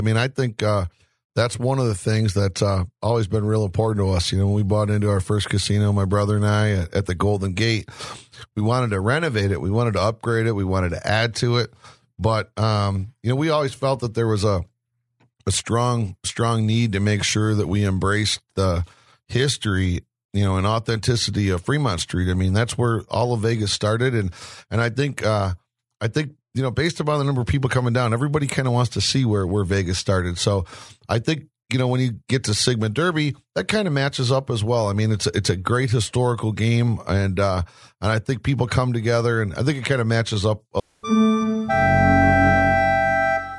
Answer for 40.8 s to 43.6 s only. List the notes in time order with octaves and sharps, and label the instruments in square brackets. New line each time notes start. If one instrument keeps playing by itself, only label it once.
[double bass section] A3 [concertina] D6
[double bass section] F#1 C#4 [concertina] E5 G5